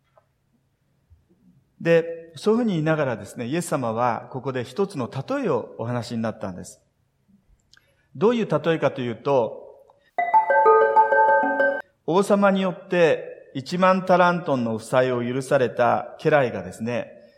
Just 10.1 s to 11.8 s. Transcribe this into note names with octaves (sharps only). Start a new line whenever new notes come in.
F5
A5
C#5
A4
C#5
A5
C#5
C#5
C#4
C#5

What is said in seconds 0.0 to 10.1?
で、そういうふうに言いながらですね、イエス様はここで一つの例えをお話になったんです。どういう例えかというと、